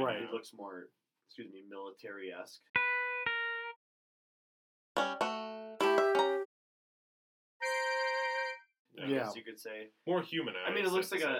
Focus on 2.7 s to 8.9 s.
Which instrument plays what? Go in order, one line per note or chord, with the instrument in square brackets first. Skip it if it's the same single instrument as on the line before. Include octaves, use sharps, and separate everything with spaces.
[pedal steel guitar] B4
A#4
[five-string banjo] G3 C#4
A3 F#4
[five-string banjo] A3 E4 [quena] G4
[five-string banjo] E5
C#4 A#5
[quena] C5 [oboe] A#5 [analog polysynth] G6 C7 D7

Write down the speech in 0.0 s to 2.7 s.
Right. It looks more, excuse me, military esque.